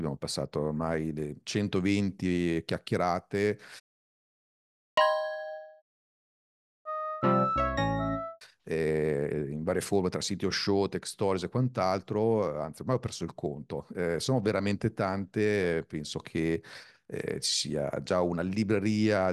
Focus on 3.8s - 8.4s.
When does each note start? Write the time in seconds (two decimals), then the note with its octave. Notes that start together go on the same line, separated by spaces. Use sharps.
4.97 D#5 G5 B5 C6 G#6 A#6
6.86 D#5
7.23 C3 F3 G3 E6
7.56 C2 C#5 E5
7.77 A1 C#4 A#6
8.00 E5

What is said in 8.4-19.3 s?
eh, in varie forme tra CTO Show, Tech Stories e quant'altro. Anzi, ormai ho perso il conto. Eh, sono veramente tante, penso che eh, ci sia già una libreria